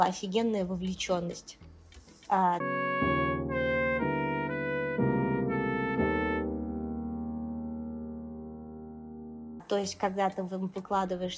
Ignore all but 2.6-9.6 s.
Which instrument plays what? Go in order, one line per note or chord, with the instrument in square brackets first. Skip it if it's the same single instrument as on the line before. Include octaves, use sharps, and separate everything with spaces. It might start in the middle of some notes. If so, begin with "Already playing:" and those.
Already playing: [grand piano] C#3 F#3 B3 [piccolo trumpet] C#5
[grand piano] D#2 C#3 F3
[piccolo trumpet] C5
[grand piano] D3 G3 B3 E4 [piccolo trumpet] A#4
[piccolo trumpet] B4
[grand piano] C#2 C3 E3 G3 A#3 [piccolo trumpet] A#4
[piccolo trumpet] A4
[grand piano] D#2 D#3 G3 B3 [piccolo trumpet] A4